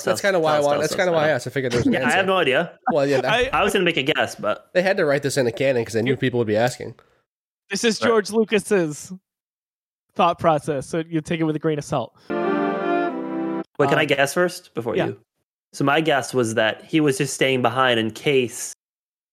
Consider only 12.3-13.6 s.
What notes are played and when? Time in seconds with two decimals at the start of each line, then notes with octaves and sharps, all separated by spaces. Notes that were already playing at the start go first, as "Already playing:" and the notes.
Already playing: F3 A3 D4 F4
12.45 G3 G4
12.80 F4
13.14 E3 G3 C4 E4